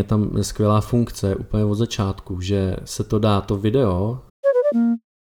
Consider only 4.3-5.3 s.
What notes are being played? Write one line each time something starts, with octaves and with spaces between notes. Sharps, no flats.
C#5
B4
D5
A#3